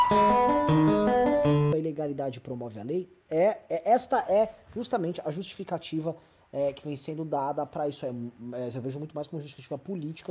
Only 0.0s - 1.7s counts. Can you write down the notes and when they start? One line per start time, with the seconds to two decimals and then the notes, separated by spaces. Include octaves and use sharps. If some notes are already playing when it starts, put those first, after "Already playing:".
Already playing: B5
0.11 G#3
0.30 B3
0.49 D4
0.69 D#3
0.87 G#3
1.07 B3
1.26 D4
1.45 D3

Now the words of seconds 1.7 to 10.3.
a ilegalidade promove a lei. É, é esta é justamente a justificativa é, que vem sendo dada para isso. É, eu vejo muito mais como justificativa política